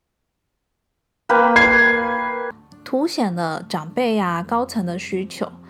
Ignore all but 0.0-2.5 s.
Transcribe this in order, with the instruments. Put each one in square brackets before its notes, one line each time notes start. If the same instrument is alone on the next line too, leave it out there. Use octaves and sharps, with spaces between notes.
[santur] A#3 B4 G5
[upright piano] G#6 C7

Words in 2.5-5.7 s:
凸显了长辈啊、高层的需求。